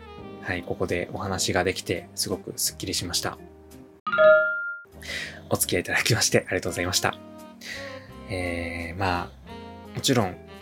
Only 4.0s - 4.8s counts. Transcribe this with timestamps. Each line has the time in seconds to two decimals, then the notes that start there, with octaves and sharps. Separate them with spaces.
4.07 D#6
4.12 F6
4.18 D#5
4.24 F6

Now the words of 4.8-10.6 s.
お付き合いいただきましてありがとうございました。えー、まあ、もちろん、